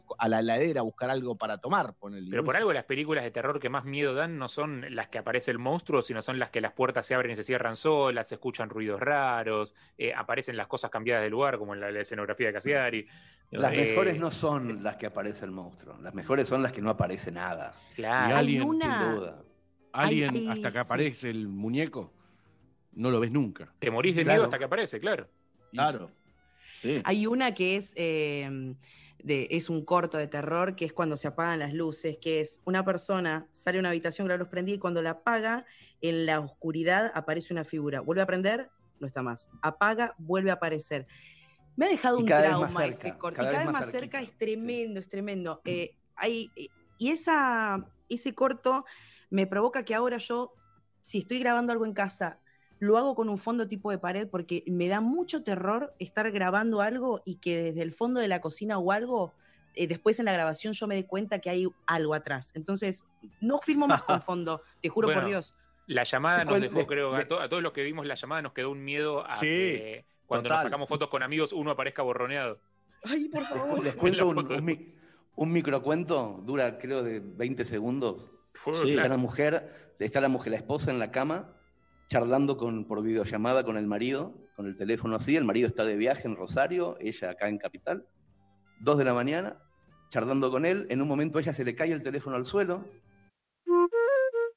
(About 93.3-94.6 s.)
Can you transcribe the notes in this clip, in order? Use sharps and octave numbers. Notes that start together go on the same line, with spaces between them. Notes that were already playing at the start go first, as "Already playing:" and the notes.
F4
A#4
C#5
C5
A#4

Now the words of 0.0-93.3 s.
a la heladera a buscar algo para tomar. Pero por algo las películas de terror que más miedo dan no son las que aparece el monstruo, sino son las que las puertas se abren y se cierran solas, se escuchan ruidos raros, eh, aparecen las cosas cambiadas de lugar, como en la, escenografía de Cassiari. Las eh, mejores no son las que aparece el monstruo, las mejores son las que no aparece nada. Claro. Y una... Alguien, hasta que aparece el muñeco, no lo ves nunca. Te morís de miedo hasta que aparece, claro. Claro. Hay una que es, eh, de, es un corto de terror, que es cuando se apagan las luces, que es una persona sale a una habitación con la luz prendida y cuando la apaga, en la oscuridad aparece una figura. Vuelve a prender, no está más. Apaga, vuelve a aparecer. Me ha dejado un trauma ese corto. Cada, vez más cerca es tremendo, es tremendo. Eh, hay, y esa, ese corto me provoca que ahora yo, si estoy grabando algo en casa, lo hago con un fondo tipo de pared porque me da mucho terror estar grabando algo y que desde el fondo de la cocina o algo, eh, después en la grabación yo me dé cuenta que hay algo atrás. Entonces, no filmo más con fondo, te juro por Dios. La llamada nos dejó, creo, a, todos los que vimos la llamada nos quedó un miedo a que cuando nos sacamos fotos con amigos uno aparezca borroneado. Ay, por favor. Les, cuento un, un microcuento, dura creo de 20 segundos Está la mujer, está la mujer, la esposa en la cama, charlando con, por videollamada con el marido, con el teléfono así, el marido está de viaje en Rosario, ella acá en Capital, dos de la mañana, charlando con él, en un momento ella se le cae el teléfono al suelo,